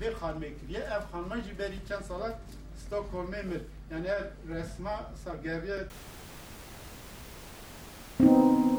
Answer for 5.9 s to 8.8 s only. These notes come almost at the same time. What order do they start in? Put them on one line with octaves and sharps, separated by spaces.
C4 D#4 B3